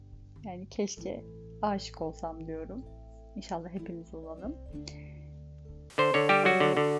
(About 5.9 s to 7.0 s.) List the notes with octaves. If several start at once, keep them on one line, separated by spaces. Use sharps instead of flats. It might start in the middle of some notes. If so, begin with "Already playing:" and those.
D3 C5
D3 C#5
G3 G4
F#3 F#4
D3
D3